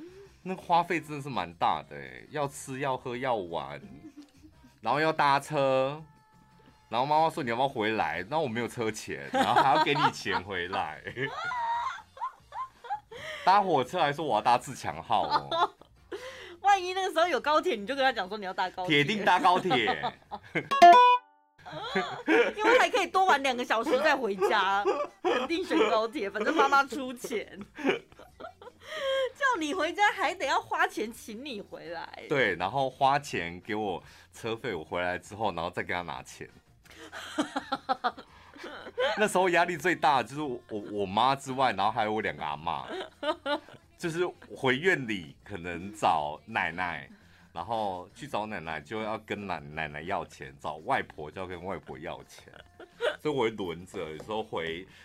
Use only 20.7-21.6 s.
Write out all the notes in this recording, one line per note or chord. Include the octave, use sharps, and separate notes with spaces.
C#5
F4
B4